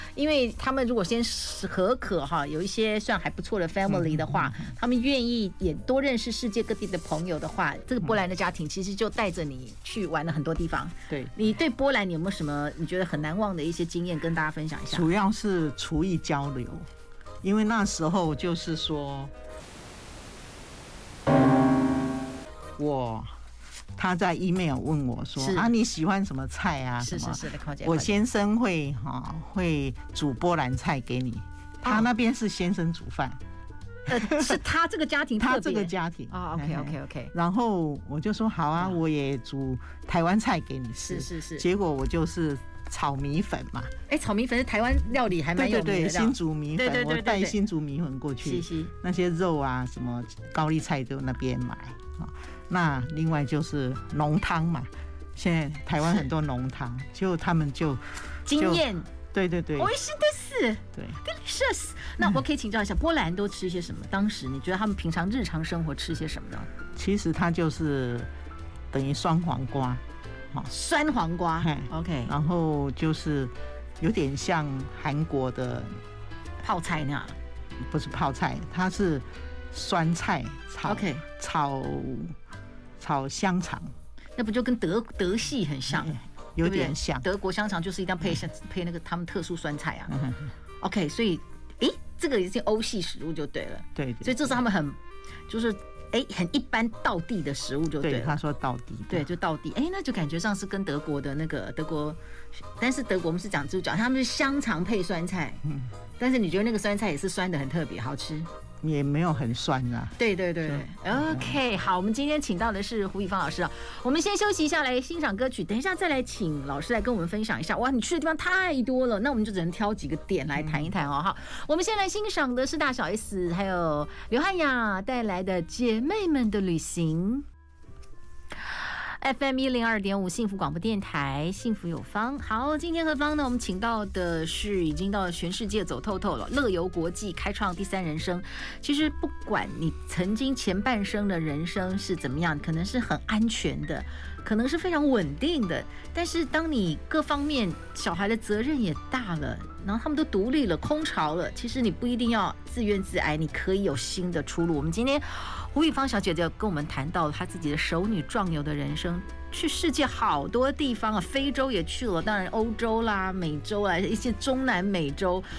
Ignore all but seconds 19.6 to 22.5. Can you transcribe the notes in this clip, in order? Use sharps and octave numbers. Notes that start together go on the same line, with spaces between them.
D#2 C3 C#4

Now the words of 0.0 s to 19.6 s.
因为他们如果先 合可哈，有一些算还不错的 family 的话，他们愿意也多认识世界各地的朋友的话，这个波兰的家庭其实就带着你去玩了很多地方。对，你对波兰你有没有什么你觉得很难忘的一些经验跟大家分享一下？主要是厨艺交流，因为那时候就是说